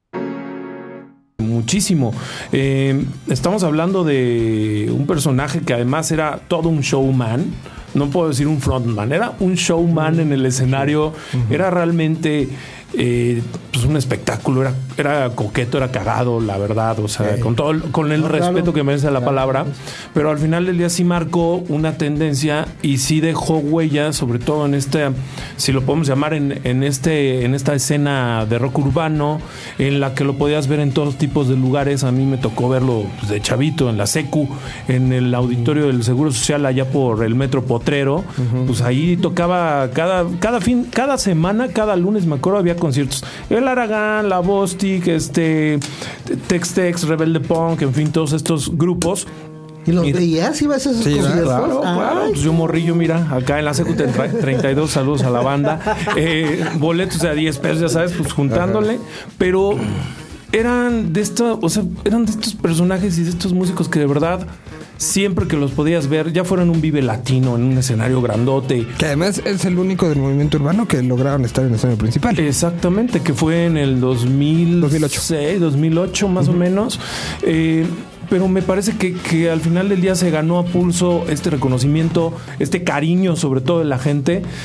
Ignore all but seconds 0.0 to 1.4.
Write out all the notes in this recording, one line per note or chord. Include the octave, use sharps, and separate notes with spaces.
C#3 F3 F#3 A3 A#3 C#4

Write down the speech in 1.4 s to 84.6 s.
muchísimo. Em, estamos hablando de un personaje que además era todo un showman no puedo decir un frontman, era un showman en el escenario, era realmente eh, pues un espectáculo, era, era coqueto, era cagado, la verdad, o sea, con todo el, con el respeto que merece la palabra, pero al final del día sí marcó una tendencia y sí dejó huella, sobre todo en este, si lo podemos llamar en, en este, en esta escena de rock urbano, en la que lo podías ver en todos tipos de lugares. A mí me tocó verlo pues, de chavito, en la secu, en el auditorio del Seguro Social allá por el Metro Potrero, pues ahí tocaba cada, cada fin, cada semana, cada lunes, me acuerdo, había conciertos. El Aragán, la Bostic, este, Tex Tex, Rebelde Punk, en fin, todos estos grupos. ¿Y los veías? ¿Ibas a esos sí, Claro, claro. Pues yo morrillo, mira, acá en la CQ 32, saludos a la banda. Eh, boletos de a 10 pesos, ya sabes, pues juntándole. Pero eran de estos, o sea, eran de estos personajes y de estos músicos que de verdad siempre que los podías ver, ya fueron un vive latino en un escenario grandote. Que además es el único del movimiento urbano que lograron estar en el escenario principal. Exactamente, que fue en el 2008, 2008 más o menos. Eh, pero me parece que, al final del día se ganó a pulso este reconocimiento, este cariño sobre todo de la gente,